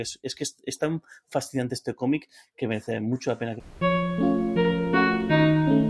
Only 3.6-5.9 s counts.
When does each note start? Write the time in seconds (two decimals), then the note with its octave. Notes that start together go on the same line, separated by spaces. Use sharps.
3.81 F3 C#5
4.18 A3 C#4 F4
4.56 F3 A#4
4.93 A3 C#4 F4 F#4
5.30 D#3 D#4
5.67 A3 C#4